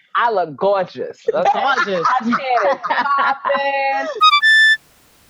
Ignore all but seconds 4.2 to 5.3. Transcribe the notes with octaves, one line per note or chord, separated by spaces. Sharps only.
D#6
D6
A6